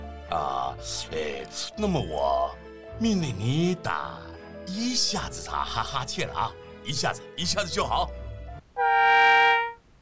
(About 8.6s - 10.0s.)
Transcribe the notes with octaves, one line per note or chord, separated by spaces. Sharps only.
A#4 G5